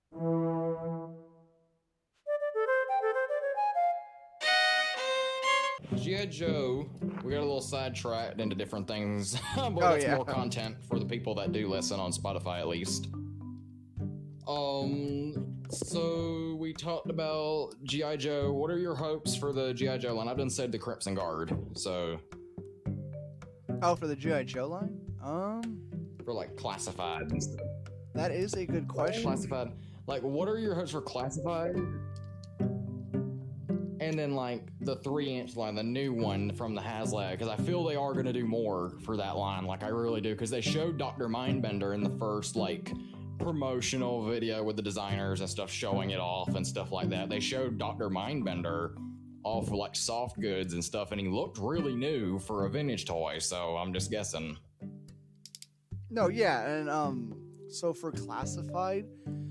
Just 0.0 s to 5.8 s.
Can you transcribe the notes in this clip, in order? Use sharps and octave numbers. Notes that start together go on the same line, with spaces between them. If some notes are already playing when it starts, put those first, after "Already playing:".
E3
D5
D5
A4
C5
G5
A4
C5
D5
C#5
G#5
F5
D#5 F#5
C5
C#5 C6